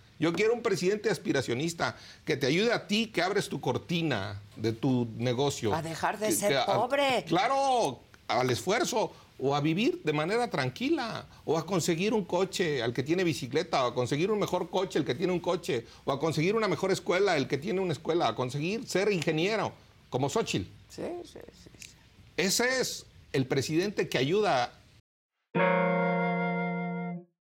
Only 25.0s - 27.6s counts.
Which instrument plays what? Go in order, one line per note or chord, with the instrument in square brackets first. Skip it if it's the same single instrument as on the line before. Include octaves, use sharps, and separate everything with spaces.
[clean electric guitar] F3 C#5 [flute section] A#4 F5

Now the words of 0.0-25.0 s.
Yo quiero un presidente aspiracionista que te ayude a ti, que abres tu cortina de tu negocio. A dejar de Que- ser que a- pobre. claro, al esfuerzo o a vivir de manera tranquila o a conseguir un coche al que tiene bicicleta o a conseguir un mejor coche el que tiene un coche o a conseguir una mejor escuela el que tiene una escuela, a conseguir ser ingeniero como Xochitl. Sí, sí, sí. Ese es el presidente que ayuda